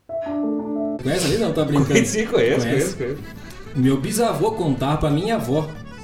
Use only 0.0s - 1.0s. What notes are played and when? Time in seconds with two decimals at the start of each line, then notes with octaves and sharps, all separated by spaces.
0.09 E5
0.26 D4
0.43 A3
0.59 D4
0.76 E5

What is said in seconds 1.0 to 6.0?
Conhece ali? Não, tá brincando. Conheci, conheço, conheço, conheço. Meu bisavô contava pra minha avó.